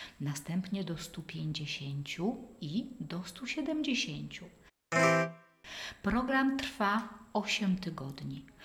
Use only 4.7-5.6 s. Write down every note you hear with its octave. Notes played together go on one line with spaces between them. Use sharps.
E3 C4 E4 G4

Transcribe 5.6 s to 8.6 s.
Program trwa 8 tygodni.